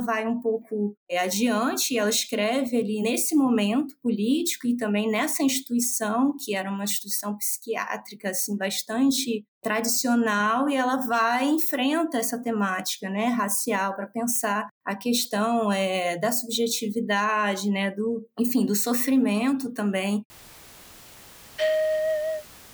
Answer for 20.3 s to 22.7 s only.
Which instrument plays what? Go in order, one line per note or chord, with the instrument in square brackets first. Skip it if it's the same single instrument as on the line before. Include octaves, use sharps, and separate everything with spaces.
[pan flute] D#5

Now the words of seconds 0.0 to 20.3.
vai um pouco é, adiante e ela escreve ali nesse momento político e também nessa instituição que era uma instituição psiquiátrica assim bastante tradicional e ela vai enfrenta essa temática né racial para pensar a questão é, da subjetividade né do enfim do sofrimento também